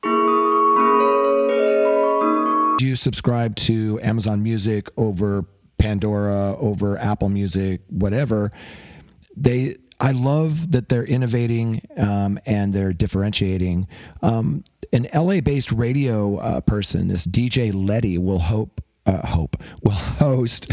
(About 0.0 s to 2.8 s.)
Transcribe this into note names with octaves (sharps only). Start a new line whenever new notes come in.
A#3 E4 G#4 C#6
D#6
C#6
A#3 C#4 G#4 B5
C#5
C#5
C#4 G#4 B4
D#5
C#5
B5
C#6
A#3 D#4 F#4 D#6
C#6